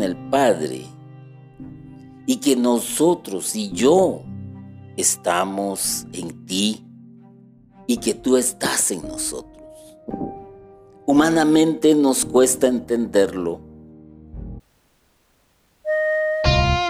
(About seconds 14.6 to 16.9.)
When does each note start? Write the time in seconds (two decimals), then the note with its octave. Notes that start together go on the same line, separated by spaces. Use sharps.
15.86 D#5
16.45 D1 C2 F4